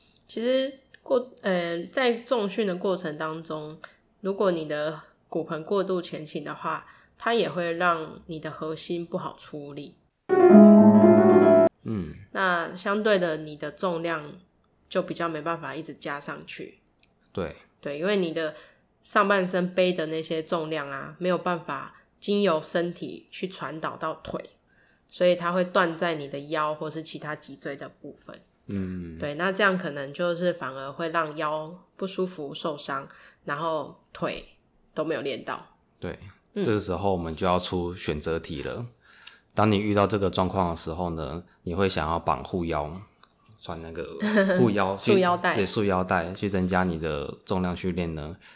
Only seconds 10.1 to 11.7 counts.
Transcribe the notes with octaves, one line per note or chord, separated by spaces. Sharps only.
F#4
F4
G#3 E4
A2
E4
A2 F4
F#4
F3 F4
E4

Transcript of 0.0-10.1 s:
其实过呃在重训的过程当中，如果你的骨盆过度前倾的话，它也会让你的核心不好出力，